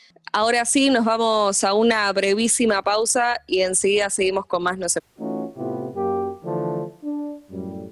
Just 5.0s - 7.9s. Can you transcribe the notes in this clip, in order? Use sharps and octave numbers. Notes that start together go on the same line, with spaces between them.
E3 A3 C#4 D#4 F4 F#4
A2 C3 B3 E4 F4 G4
F#2 A#3 G4
D3 E3 F3 A3 D4
D4
F#2 A2 G3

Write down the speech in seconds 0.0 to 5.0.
Ahora sí, nos vamos a una brevísima pausa y enseguida seguimos con más No se